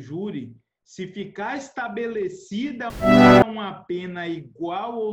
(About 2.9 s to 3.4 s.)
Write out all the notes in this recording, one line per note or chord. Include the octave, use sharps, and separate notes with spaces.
B2 G3 B3 D4 E5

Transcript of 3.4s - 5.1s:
uma pena igual ou